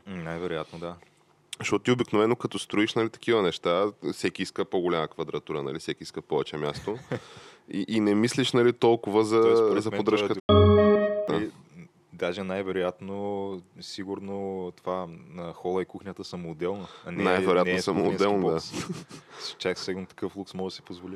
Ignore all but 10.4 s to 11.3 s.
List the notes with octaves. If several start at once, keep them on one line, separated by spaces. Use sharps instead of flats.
F#2 G#3 G#4 C#6
D#5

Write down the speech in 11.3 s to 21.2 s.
Дори Даже най-вероятно, сигурно това на хола и кухнята са отделно. най-вероятно не е съм отделно, да. Чак сега такъв лукс може да си позволи.